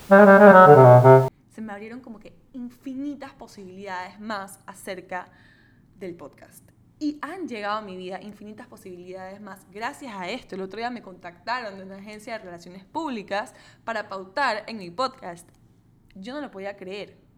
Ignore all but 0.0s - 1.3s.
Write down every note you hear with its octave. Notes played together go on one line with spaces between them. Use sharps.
G3
G#3
G3
G#3
G3
F#3
D3
C3
B2
C3